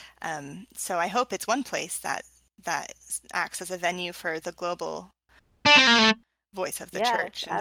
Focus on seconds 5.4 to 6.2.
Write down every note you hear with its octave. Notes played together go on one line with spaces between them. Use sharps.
D4
C4
A#3
A3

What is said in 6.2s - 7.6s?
voice of the yes, church and absolutely.